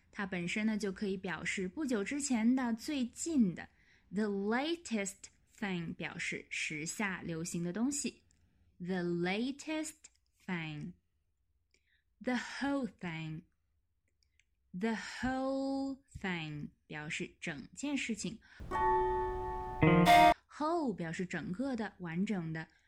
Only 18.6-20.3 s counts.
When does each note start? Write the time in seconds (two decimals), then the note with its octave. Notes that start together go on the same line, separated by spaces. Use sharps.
18.71 F#4 D#5 A5
19.83 D#3 F3
20.06 D#4 D5 F5 A#5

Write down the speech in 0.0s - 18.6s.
它本身呢就可以表示不久之前的、最近的。The latest thing 表示时下流行的东西。The latest thing. The whole thing. The whole thing 表示整件事情